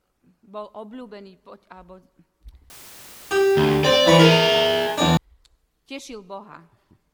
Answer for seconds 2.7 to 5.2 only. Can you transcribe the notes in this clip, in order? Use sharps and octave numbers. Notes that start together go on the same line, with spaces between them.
G4
D2
C4 D5
E3 B5 C#6
G#4 A#4 E5
E2 D4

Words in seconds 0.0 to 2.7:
bol obľúbený poď, alebo